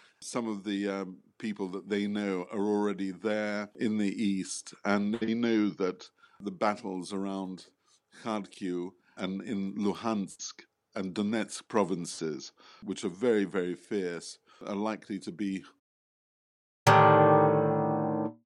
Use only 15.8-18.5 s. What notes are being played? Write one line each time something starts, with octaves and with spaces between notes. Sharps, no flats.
A2 D3 D#3 G3